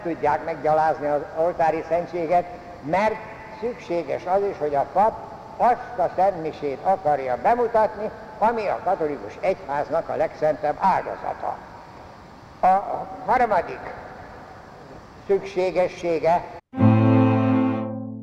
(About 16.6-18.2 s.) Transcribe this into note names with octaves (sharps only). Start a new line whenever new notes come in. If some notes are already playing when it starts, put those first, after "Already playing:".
A2 C4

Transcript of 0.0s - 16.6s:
tudják meggyalázni az oltári szentséget, mert szükséges az is, hogy a pap azt a szentmisét akarja bemutatni, ami a katolikus egyháznak a legszentebb áldozata. A harmadik szükségessége